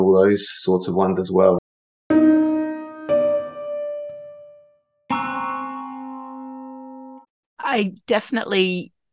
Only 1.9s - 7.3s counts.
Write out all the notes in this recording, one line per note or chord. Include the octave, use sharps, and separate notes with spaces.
D#4
D5
C4 G#5 A#5 C#6 E6 F#6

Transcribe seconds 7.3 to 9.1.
I definitely